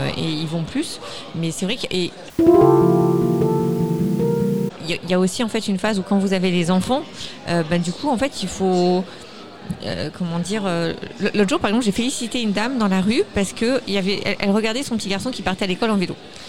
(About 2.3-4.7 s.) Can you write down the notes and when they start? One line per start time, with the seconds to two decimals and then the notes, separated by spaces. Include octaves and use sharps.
2.39 E4
2.47 F4
2.54 G4
2.61 C#3 A4
2.81 F3 A#3
3.01 C#3
3.21 E3 A#3
3.40 D3 A4
3.60 F3 A#3
3.80 E3
4.00 G3 A#3
4.19 C#3 A#4
4.40 G3 A#3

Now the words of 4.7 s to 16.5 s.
y, y a aussi en fait une phase où quand vous avez les enfants, bah, du coup en fait il faut euh, comment dire euh, L'autre jour, par exemple, j'ai félicité une dame dans la rue parce que y avait, elle, regardait son petit garçon qui partait à l'école en vélo.